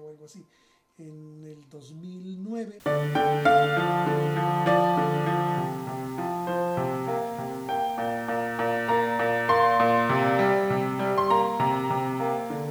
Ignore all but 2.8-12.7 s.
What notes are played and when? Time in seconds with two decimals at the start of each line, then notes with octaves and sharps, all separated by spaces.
2.86 D3 D5
3.15 D3 G5
3.45 D3 F5
3.77 F3
4.06 D3
4.36 F3
4.66 F3 D5
4.97 D3
5.26 F3
5.57 C3
5.87 C3
6.18 F3
6.47 F3 C5
6.77 C3
7.07 A#3
7.38 C3
7.69 A#3 G5
7.98 A#2
8.28 A#2
8.59 A#2
8.89 A#3 A#5
9.19 A#2
9.48 A#3 C6
9.80 A#2
10.09 C3
10.39 G3
10.70 C3
10.99 G3
11.18 C6
11.30 A#3 A#5
11.60 C3 A#5
11.90 C3
12.20 A#3
12.50 D3